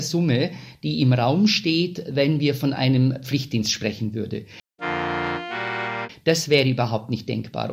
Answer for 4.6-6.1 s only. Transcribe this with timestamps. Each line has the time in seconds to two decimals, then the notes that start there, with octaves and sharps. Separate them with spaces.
4.81 F2 D3 F3 A#3 F4
5.50 A#2 G3 A#3 F#4